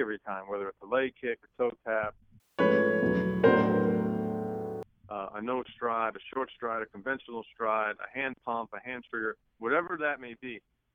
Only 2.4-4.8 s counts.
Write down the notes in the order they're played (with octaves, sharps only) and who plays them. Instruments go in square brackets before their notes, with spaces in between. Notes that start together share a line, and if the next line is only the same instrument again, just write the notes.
[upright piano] G#2 F3 A3 C#4 F4 [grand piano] B4 C#5
[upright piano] E2 B2 F#3
[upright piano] A2 F#3 B3 D4 [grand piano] A#4 C5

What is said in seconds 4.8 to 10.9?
uh, a no stride, a short stride, a conventional stride, a hand pump, a hand trigger, whatever that may be.